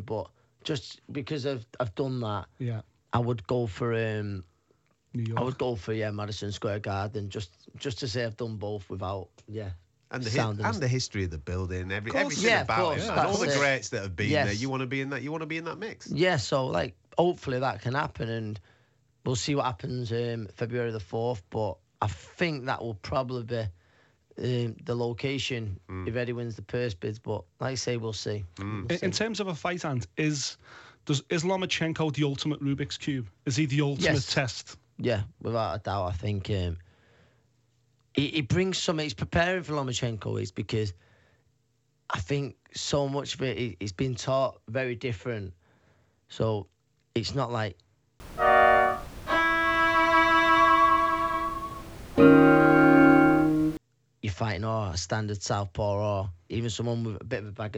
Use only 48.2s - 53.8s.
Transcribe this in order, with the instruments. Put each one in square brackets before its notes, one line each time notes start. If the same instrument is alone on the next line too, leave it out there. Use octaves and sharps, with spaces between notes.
[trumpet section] A#3 F#4 D5 D#5 F5
[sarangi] E4 [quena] C#6
[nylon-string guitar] D#3 [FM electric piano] C#4 D#6 F6 [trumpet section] F4 C#5 G5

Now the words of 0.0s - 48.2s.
But just because I've I've done that, Yeah. I would go for um, New York. I would go for yeah, Madison Square Garden, just just to say I've done both without yeah. And the, hi- and the history of the building, every, Course, everything yeah, of about course, it, and all the that's it. greats that have been Yes. there. You want to be in that. You want to be in that mix. Yeah, so like hopefully that can happen, and we'll see what happens um, February the fourth. But I think that will probably be um, the location Mm. if Eddie wins the purse bids. But like I say, we'll see. In, in terms of a fight, hand is does is Lomachenko the ultimate Rubik's cube? Is he the ultimate Yes. test? Yeah, without a doubt, I think um, he, he brings some. He's preparing for Lomachenko is because I think so much of it he- he's been taught very different. So it's not like